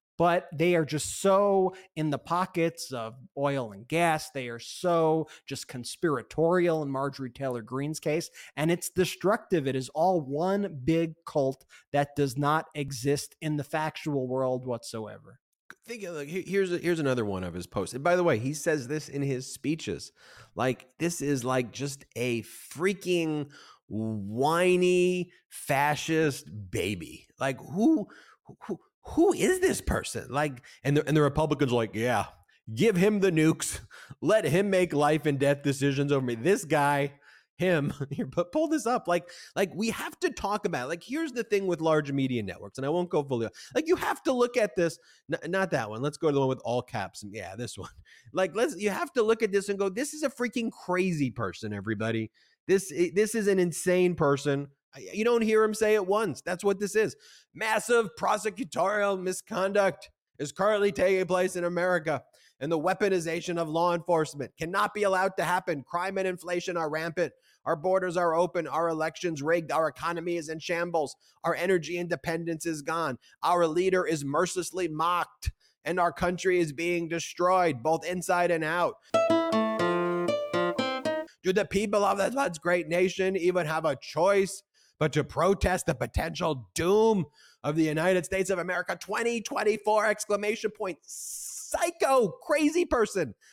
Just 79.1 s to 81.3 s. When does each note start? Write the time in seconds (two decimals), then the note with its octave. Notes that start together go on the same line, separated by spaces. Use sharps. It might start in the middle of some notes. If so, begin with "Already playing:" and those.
79.14 E5
79.30 E4
79.52 A3
79.79 F3
80.28 D5
80.53 F3
80.78 C4
81.05 D#4